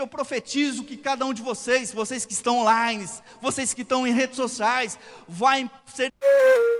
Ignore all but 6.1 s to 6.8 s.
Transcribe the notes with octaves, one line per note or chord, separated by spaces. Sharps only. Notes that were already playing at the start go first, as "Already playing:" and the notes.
C#5
C5
A#4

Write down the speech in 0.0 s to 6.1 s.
eu profetizo que cada um de vocês, vocês que estão online, vocês que estão em redes sociais, vai ser